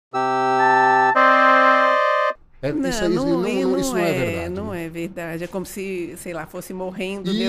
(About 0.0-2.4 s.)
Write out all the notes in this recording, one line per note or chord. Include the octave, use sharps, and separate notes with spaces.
C3 G4 E6
A5
C4 C5 D5 D#5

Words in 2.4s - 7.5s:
É, Não, isso, aí, não, não, não- isso não é, verdade. Não é verdade. É como se, sei lá, fosse morrendo Isso,